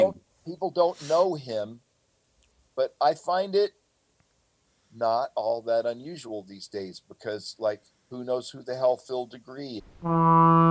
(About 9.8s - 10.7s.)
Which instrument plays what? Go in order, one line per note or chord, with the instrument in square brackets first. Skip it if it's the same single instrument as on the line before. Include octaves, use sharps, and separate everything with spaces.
[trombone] E3